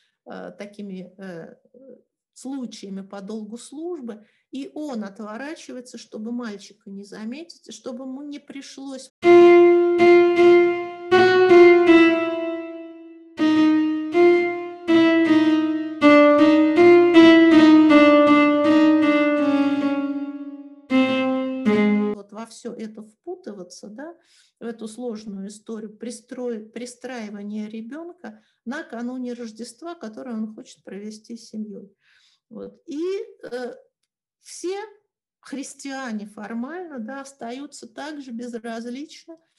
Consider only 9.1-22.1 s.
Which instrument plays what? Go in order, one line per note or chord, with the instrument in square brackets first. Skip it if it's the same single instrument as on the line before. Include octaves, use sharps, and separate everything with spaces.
[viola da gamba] F4
F4
F4
F#4
F4
E4
D#4
F4
E4
D#4
D4
D#4
F4
E4
D#4
D4
D4
D#4
D4
C#4
C4
G#3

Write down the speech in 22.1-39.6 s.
вот во все это впутываться, да, в эту сложную историю пристроить, пристраивания ребенка накануне Рождества, которое он хочет провести с семьей. Вот. И э, все христиане формально да, остаются также безразличны